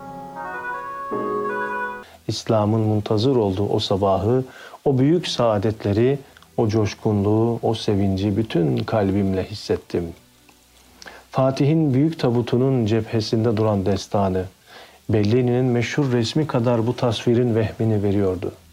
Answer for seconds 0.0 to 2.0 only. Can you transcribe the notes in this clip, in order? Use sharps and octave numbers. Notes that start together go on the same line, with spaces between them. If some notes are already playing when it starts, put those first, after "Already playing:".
Already playing: F2 C#3 F#3 C#4
D#4
F#4
B4
B4
C#5
B2 G#3 D#4 G#4
C#5
B4
C#5
B4